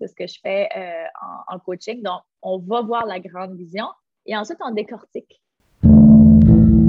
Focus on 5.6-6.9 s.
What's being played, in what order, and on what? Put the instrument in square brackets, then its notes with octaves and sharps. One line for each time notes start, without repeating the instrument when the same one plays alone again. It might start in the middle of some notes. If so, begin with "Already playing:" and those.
[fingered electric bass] E1 E2 D3 A3
B1 A2 E3